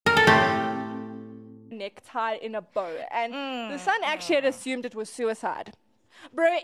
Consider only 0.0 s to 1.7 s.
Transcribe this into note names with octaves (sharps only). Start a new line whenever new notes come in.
A#4
A4
A2 A3 C4 G4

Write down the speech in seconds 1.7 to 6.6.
neck tied in a bow. And the Mm. son actually had assumed it was suicide. Bro,